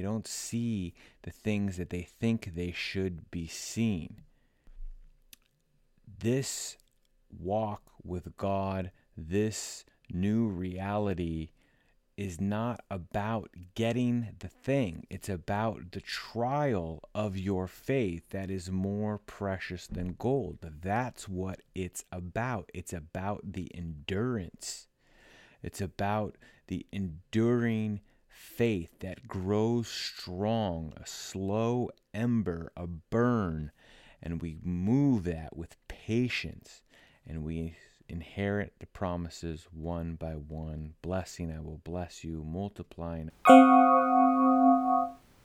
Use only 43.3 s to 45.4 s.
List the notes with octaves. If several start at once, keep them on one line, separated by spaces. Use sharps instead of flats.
C4 F5 F#5 C#6 D#6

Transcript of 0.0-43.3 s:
don't see the things that they think they should be seeing. This walk with God, this new reality is not about getting the thing. It's about the trial of your faith that is more precious than gold. That's what it's about. It's about the endurance. It's about the enduring faith that grows strong, a slow ember, a burn, and we move that with patience and we inherit the promises one by one. Blessing, I will bless you. Multiplying,